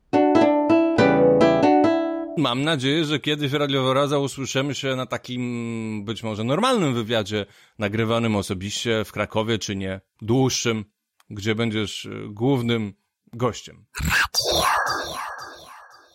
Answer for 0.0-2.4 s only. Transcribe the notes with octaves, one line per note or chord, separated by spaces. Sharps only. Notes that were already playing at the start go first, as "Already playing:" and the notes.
D4 F#4
E4
D4
E4
E2 C#3 G3 G4 B4
E4 G4
D4 F#4
E4